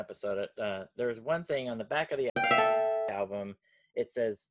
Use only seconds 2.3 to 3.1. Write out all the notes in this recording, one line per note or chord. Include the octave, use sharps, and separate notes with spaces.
G5
F5
E5
A4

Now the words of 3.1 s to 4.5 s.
album. It says,